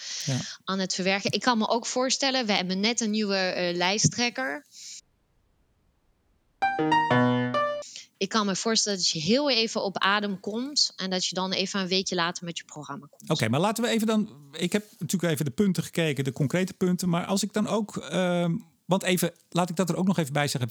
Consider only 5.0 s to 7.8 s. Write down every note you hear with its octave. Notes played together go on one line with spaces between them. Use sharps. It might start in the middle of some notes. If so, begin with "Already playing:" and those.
G5
D#3
A#5
B2
D5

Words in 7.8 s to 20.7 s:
Ik kan me voorstellen dat je heel even op adem komt. En dat je dan even een weekje later met je programma komt. Oké, okay, maar laten we even dan... Ik heb natuurlijk even de punten gekeken, de concrete punten. Maar als ik dan ook... Ehm, want even, laat ik dat er ook nog even bij zeggen.